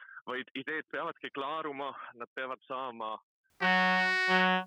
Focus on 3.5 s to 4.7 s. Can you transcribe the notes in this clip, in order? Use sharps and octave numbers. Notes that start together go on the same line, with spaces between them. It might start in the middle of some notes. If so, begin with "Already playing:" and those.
F#3 F#4
F#3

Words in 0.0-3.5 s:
vaid ideed peavadki klaaruma, nad peavad saama,